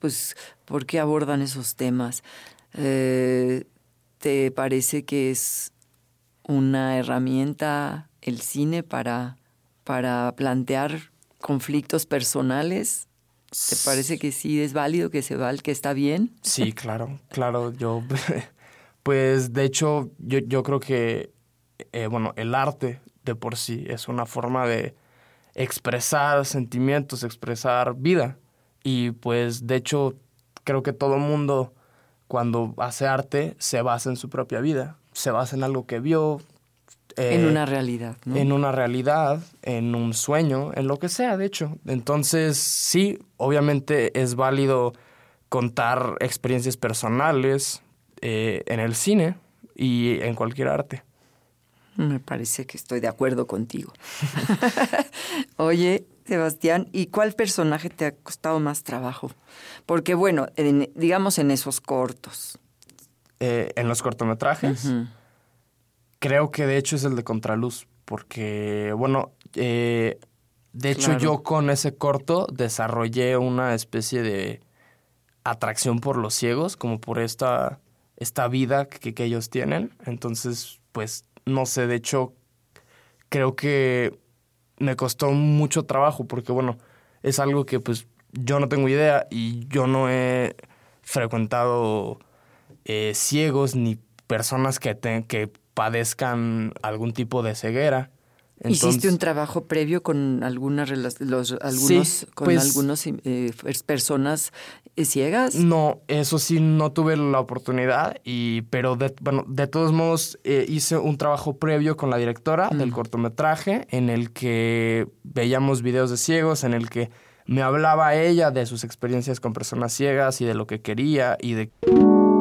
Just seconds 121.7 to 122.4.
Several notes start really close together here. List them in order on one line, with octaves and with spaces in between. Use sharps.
A#4 F#4 A#3 D4 G#3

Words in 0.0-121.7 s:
pues, por qué abordan esos temas? Eh, ¿Te parece que es una herramienta el cine para, para plantear conflictos personales? ¿Te parece que sí es válido, que se val, que está bien? Sí, claro, claro. Yo, pues, de hecho, yo, yo creo que, eh, bueno, el arte de por sí es una forma de expresar sentimientos, expresar vida. Y pues, de hecho, creo que todo mundo cuando hace arte se basa en su propia vida, se basa en algo que vio. en eh, una realidad, ¿no? En una realidad, en un sueño, en lo que sea, de hecho. Entonces, sí, obviamente es válido contar experiencias personales eh, en el cine y en cualquier arte. Me parece que estoy de acuerdo contigo. Oye, Sebastián, ¿y cuál personaje te ha costado más trabajo? Porque bueno, en- digamos en esos cortos. Eh, en los cortometrajes, creo que de hecho es el de Contraluz, porque, bueno, eh, de hecho Claro. yo con ese corto desarrollé una especie de atracción por los ciegos, como por esta, esta vida que, que ellos tienen. Entonces, pues, no sé, de hecho, creo que me costó mucho trabajo, porque, bueno, es algo que, pues, yo no tengo idea y yo no he frecuentado eh, ciegos ni personas que, te- que padezcan algún tipo de ceguera. ¿Hiciste un trabajo previo con algunas los, algunos, Sí, con pues- algunos eh, pers- personas eh, ciegas? No, eso sí, no tuve la oportunidad, y, pero de, bueno, de todos modos eh, hice un trabajo previo con la directora del cortometraje en el que veíamos videos de ciegos, en el que me hablaba ella de sus experiencias con personas ciegas y de lo que quería y de